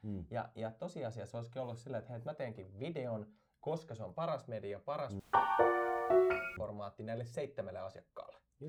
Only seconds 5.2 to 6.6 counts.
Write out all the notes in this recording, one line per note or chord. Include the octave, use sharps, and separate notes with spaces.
G5 A5 A#5 C#6 D6 F#6
F4 A#4 D5 F#5
F#4 E5
F6 C#7 D#7